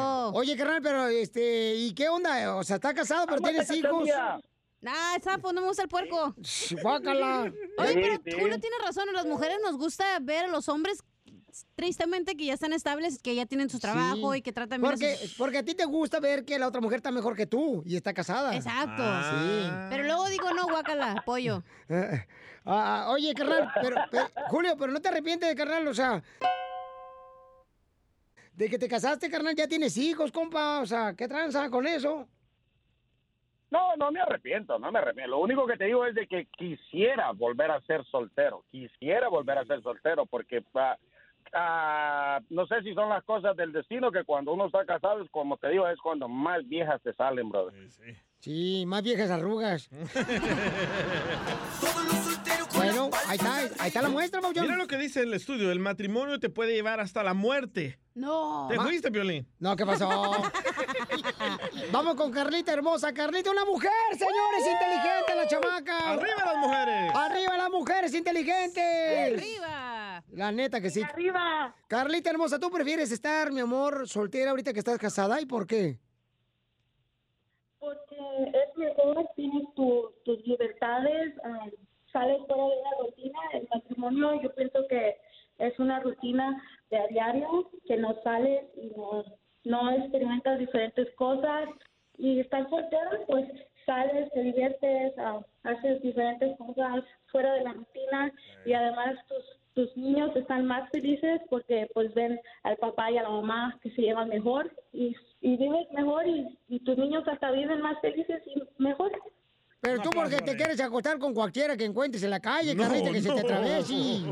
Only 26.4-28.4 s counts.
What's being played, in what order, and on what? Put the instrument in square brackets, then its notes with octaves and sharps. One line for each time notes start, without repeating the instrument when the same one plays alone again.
[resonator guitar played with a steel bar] C5 F#5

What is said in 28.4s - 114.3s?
de que te casaste, carnal, ya tienes hijos, compa, o sea, ¿qué tranza con eso? No, no me arrepiento, no me arrepiento. Lo único que te digo es de que quisiera volver a ser soltero, quisiera volver a ser soltero, porque ah, ah, no sé si son las cosas del destino que cuando uno está casado, es como te digo, es cuando más viejas te salen, brother. Sí, más viejas arrugas. ahí está, ahí está la muestra, Pauchón. Mira lo que dice el estudio, el matrimonio te puede llevar hasta la muerte. No. ¿Te fuiste, Piolín? No, ¿qué pasó? Vamos con Carlita hermosa. Carlita, una mujer, señores, inteligente la chamaca. ¡Arriba las mujeres! ¡Arriba las mujeres inteligentes! ¡Arriba! La neta que sí. ¡Arriba! Carlita hermosa, ¿tú prefieres estar, mi amor, soltera ahorita que estás casada? ¿Y por qué? Porque es mejor, tienes tu- tus libertades, ah, sales fuera de la rutina. El matrimonio, yo pienso que es una rutina de a diario, que no sales y no, no experimentas diferentes cosas. Y estar soltero, pues sales, te diviertes, ah, haces diferentes cosas fuera de la rutina y además tus tus niños están más felices porque pues ven al papá y a la mamá que se llevan mejor y, y vives mejor y, y tus niños hasta viven más felices y mejor. Pero tú porque te quieres acostar con cualquiera que encuentres en la calle, No, Carlita, que se te no. atraviese.